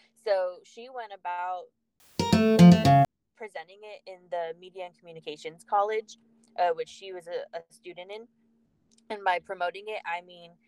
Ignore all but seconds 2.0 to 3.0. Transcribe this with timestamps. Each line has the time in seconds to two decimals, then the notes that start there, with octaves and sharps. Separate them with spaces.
2.19 A#4
2.32 A3
2.59 F3
2.72 A3
2.85 C#3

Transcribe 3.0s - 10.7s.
presenting it in the Media and Communications College, uh, which she was a, a student in. And by promoting it, I mean